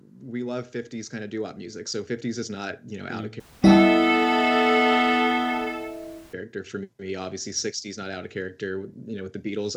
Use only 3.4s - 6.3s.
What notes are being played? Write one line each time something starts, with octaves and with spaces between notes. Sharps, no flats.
G3 B3 E4 A4 D#5 E5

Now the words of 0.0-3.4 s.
We love 50s kind of doo-wop music. So 50s is not you know out of mm-hmm.